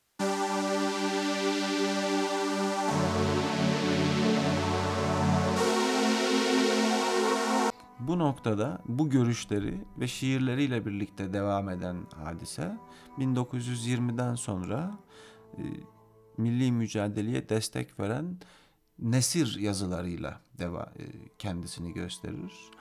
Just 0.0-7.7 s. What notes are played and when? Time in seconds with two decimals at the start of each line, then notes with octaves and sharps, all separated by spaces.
0.19 G3 D4 G4
2.88 F#2 D3 F#3 A3
5.56 A3 C4 F#4 A#4